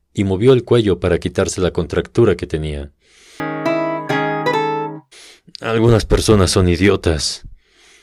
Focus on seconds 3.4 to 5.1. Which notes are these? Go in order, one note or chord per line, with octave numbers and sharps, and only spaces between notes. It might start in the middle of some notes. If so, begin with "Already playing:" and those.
Already playing: D#3 G#3 C#4
E4
D#3 G#3 C#4 G#4
B4
A4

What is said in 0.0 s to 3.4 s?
y movió el cuello para quitarse la contractura que tenía.